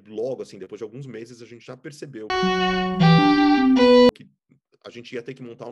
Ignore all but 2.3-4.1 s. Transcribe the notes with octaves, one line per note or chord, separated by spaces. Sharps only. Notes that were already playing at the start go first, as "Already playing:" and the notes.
Already playing: F#4
F#3
E3 G4
D4
D4
C4
B3 B4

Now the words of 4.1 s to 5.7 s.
que a gente ia ter que montar o